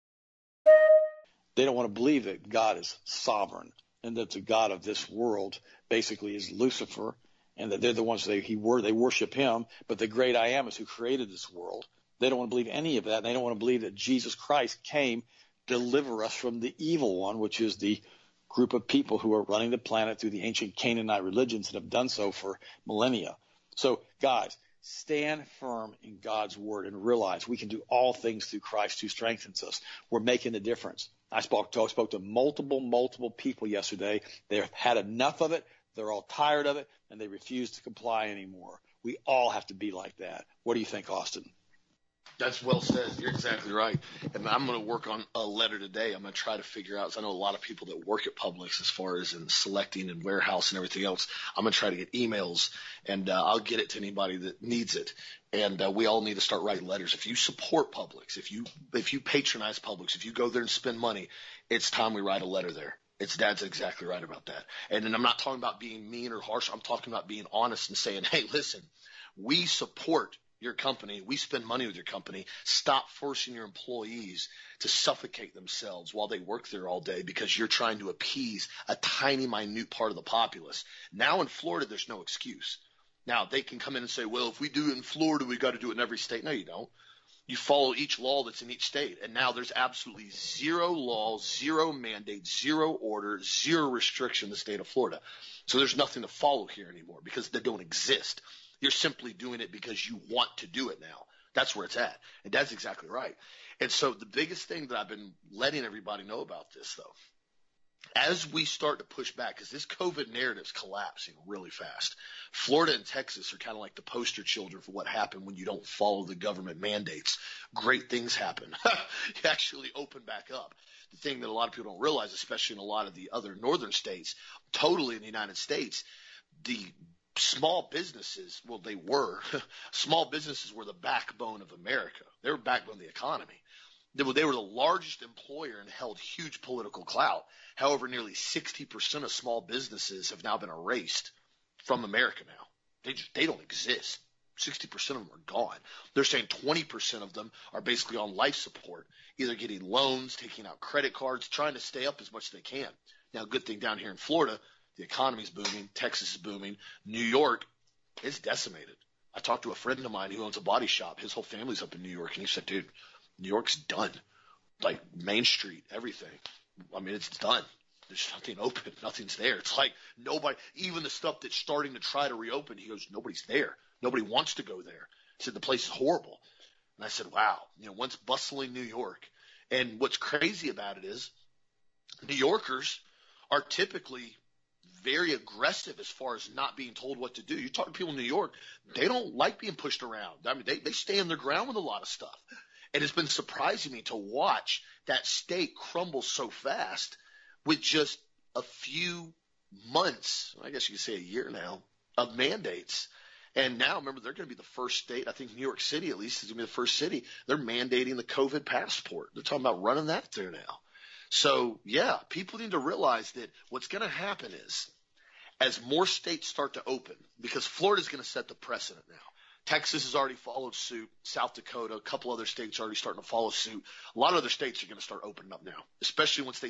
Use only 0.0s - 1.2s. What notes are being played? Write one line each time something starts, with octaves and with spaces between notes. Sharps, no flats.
D#5